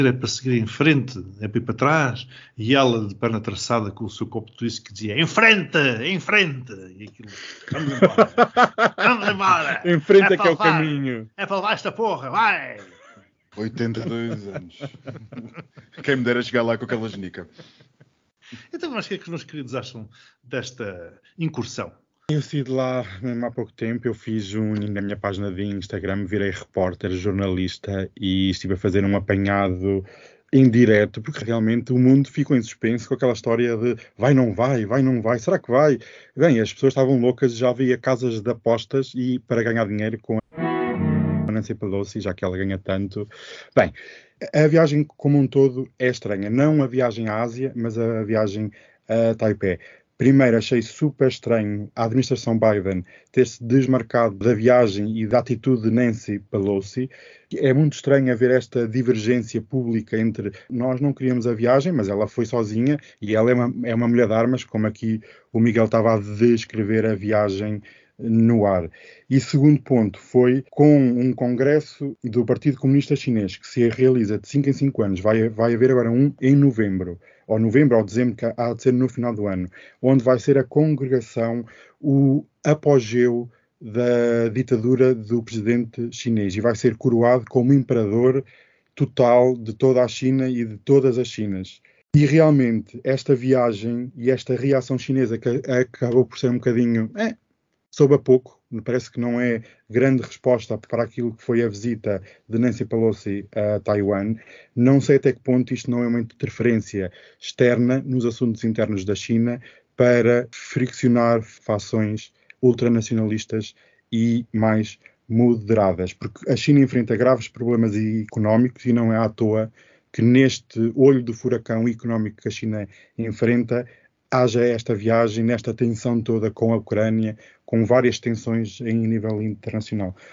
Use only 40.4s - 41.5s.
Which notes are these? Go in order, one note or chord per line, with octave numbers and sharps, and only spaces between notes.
E3 B3 F#4
F#2 D#3 A3